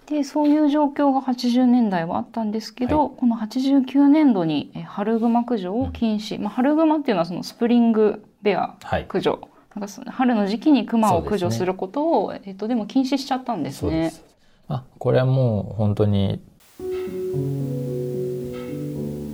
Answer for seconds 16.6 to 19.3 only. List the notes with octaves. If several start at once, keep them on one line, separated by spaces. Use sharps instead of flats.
F#4
F#3
C#3
B3
F#4
F#3
B3
D3
D2